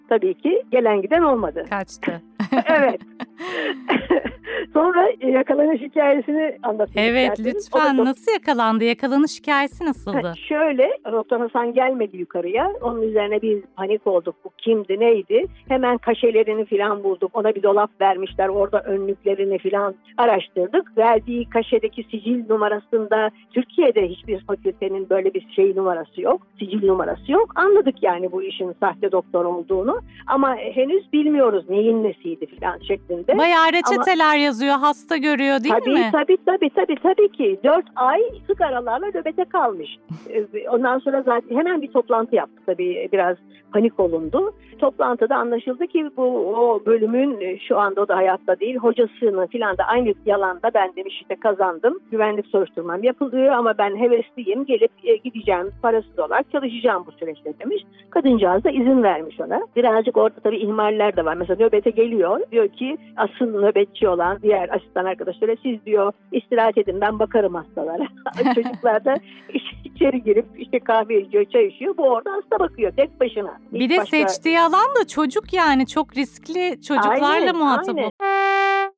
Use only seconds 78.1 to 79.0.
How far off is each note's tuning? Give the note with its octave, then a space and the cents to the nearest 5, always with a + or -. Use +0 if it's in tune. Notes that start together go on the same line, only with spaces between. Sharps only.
G4 +0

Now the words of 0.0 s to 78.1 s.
Tabii ki gelen giden olmadı. Kaçtı. Evet. Sonra yakalanış hikayesini anlatayım. Evet isterseniz. Da lütfen çok- nasıl yakalandı? Yakalanış hikayesi nasıldı? Ha, Şöyle Doktor Hasan gelmedi yukarıya. Onun üzerine biz panik olduk. Bu kimdi neydi? Hemen kaşelerini filan bulduk. Ona bir dolap vermişler. Orada önlüklerini filan araştırdık. Verdiği kaşedeki sicil numarasında Türkiye'de hiçbir fakültenin böyle bir şey numarası yok. Sicil numarası yok. Anladık yani bu işin sahte doktor olduğunu. Ama henüz bilmiyoruz neyin nesiydi filan şeklinde. Bayağı reçeteler yazıyor, hasta görüyor değil tabii, mi? Tabii tabii tabii tabii ki. Dört ay sık aralarla nöbete kalmış. Ee, Ondan sonra zaten hemen bir toplantı yaptık tabii biraz panik olundu. Toplantıda anlaşıldı ki bu o bölümün e, şu anda o da hayatta değil hocasını filan da aynı yalanda ben demiş işte kazandım. Güvenlik soruşturmam yapılıyor ama ben hevesliyim gelip e, gideceğim parasız olarak çalışacağım bu süreçte demiş. Kadıncağız da izin vermiş ona. Birazcık orada tabii ihmaller de var. Mesela nöbete geliyor. Diyor ki asıl nöbetçi olan diğer asistan arkadaşlara siz diyor istirahat edin ben bakarım hastalara. Çocuklar da iç- içeri girip işte kahve içiyor, çay içiyor. Bu orada hasta bakıyor tek başına. Bir de başta- seçtiği alan da çocuk yani çok riskli çocuklarla Aynen, muhatap aynen.